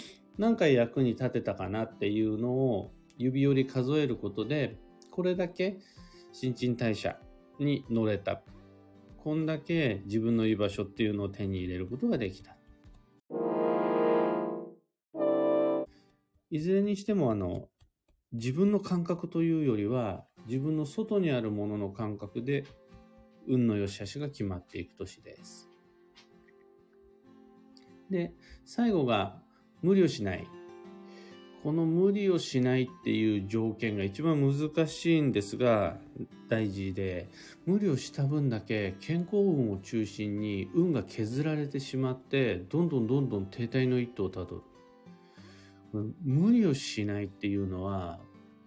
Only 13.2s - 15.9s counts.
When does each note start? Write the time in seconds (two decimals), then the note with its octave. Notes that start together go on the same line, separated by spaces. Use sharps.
13.32 D#3 F3 G#3 A#3 E4
15.16 D3 G3 C4 E4 D5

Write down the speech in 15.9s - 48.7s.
いずれにしてもあの、自分の感覚というよりは、自分の外にあるものの感覚で、運の良し悪しが決まっていく年です。で、最後が無理をしない。この無理をしないっていう条件が一番難しいんですが、大事で、無理をした分だけ健康運を中心に運が削られてしまって、どんどんどんどん停滞の一途をたどる。無理をしないっていうのは、